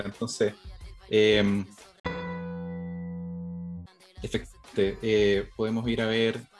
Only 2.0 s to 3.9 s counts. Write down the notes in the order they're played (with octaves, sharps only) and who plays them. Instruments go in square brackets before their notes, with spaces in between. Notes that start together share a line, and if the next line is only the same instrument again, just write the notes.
[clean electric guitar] F2 B4